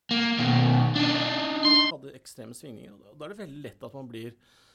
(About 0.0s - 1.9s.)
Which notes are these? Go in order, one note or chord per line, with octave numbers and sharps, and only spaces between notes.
A#3
B2 D#3
D4 D#4
C6